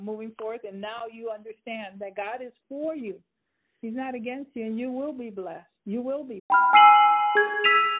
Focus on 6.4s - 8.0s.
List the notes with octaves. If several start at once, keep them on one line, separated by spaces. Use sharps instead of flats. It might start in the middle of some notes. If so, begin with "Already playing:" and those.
G5 B5 F6
G#5 E6 C7 D#7 F#7
G#4 G#6
E6 B6 D#7 F7